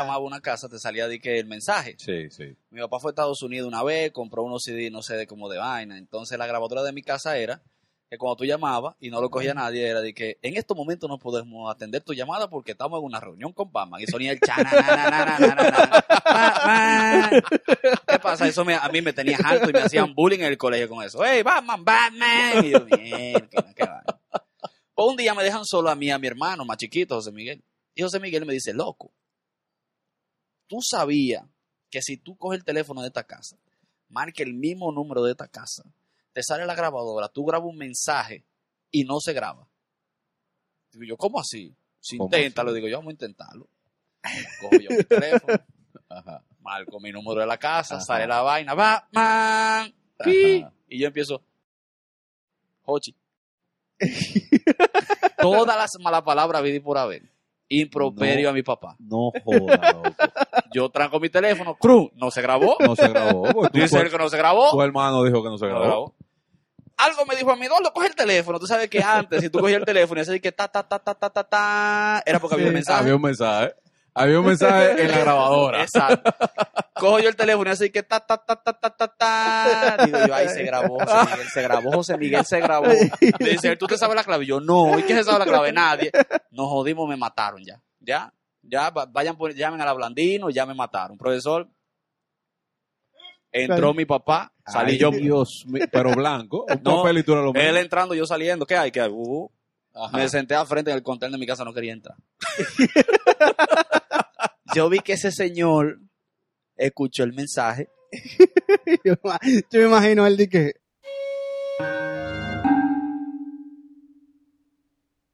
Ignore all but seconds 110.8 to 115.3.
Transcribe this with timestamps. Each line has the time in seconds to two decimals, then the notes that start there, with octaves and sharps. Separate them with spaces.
111.03 C#5
111.80 D#3 F#6 G6
112.15 D#2 G#2 F5
112.64 C#4 D4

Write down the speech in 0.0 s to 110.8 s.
llamabas a una casa, te salía de que el mensaje? Sí, sí. Mi papá fue a Estados Unidos una vez, compró unos CD, no sé de cómo de vaina. Entonces la grabadora de mi casa era que cuando tú llamabas y no lo cogía nadie, era de que en estos momentos no podemos atender tu llamada porque estamos en una reunión con Batman. Y sonía el chana. ¿Qué pasa? Eso me- a mí me tenía harto y me hacían bullying en el colegio con eso. ¡Hey, Batman, Batman! Y yo, mierda, qué vaina. Pues un día me dejan solo a mí a mi hermano más chiquito, José Miguel. Y José Miguel me dice, loco, tú sabías que si tú coges el teléfono de esta casa, marca el mismo número de esta casa, te sale la grabadora, tú grabas un mensaje y no se graba. Digo yo, ¿cómo así? Si ¿Cómo inténtalo, digo yo, vamos a intentarlo. Cojo yo mi teléfono, Ajá. marco mi número de la casa, Ajá. sale la vaina, Batman, pi, Ajá. y yo empiezo, Hochi. Todas las malas palabras vi por haber. Improperio No. a mi papá. No joda, loco. Yo tranco mi teléfono, cruz, no se grabó. No se grabó. Dice él que no se grabó. Tu hermano dijo que no se No grabó. Algo me dijo a mí, Eduardo, coge el teléfono. Tú sabes que antes, si tú cogías el teléfono y hacías que ta, ta, ta, ta, ta, ta, ta, era porque había un mensaje. Había un mensaje. Había un mensaje en la grabadora. Exacto. Cojo yo el teléfono y así que ta, ta, ta, ta, ta, ta, ta. Digo yo, ahí se grabó, José Miguel se grabó, José Miguel se grabó. Me dice, ¿tú te sabes la clave? Y yo, no. ¿Y qué se sabe la clave? Nadie. Nos jodimos, me mataron ya. Ya, ya, va- vayan, por, llamen a la Blandino, ya me mataron. Profesor, entró mi papá, salí Ay, yo. Dios pero blanco. Un No, papel y tú lo Él entrando, yo saliendo. ¿Qué hay? ¿Qué hay? Uh, me senté al frente del contel de mi casa, no quería entrar. yo vi que ese señor escuchó el mensaje. yo, me imagino él de que.